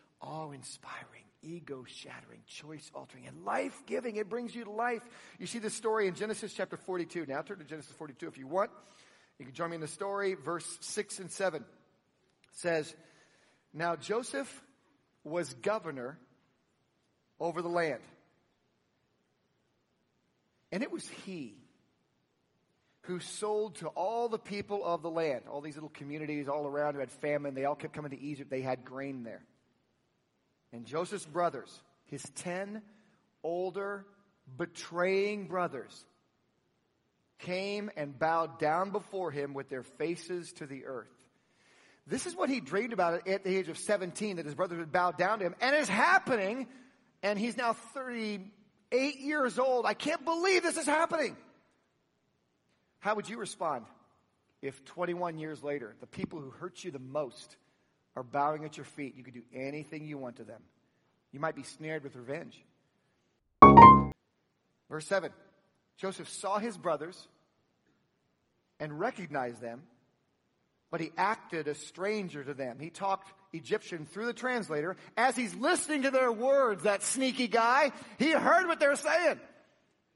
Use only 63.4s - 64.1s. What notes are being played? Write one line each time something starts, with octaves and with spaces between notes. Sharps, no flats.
C#2 C#6
A#5
C6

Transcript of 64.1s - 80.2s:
Verse 7 Joseph saw his brothers and recognized them but he acted a stranger to them. He talked Egyptian through the translator. As he's listening to their words, that sneaky guy, he heard what they were saying.